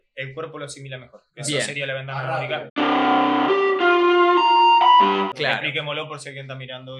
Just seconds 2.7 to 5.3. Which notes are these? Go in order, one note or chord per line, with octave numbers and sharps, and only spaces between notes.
C3 D4
G4
F4
A#5
B5
G2 G3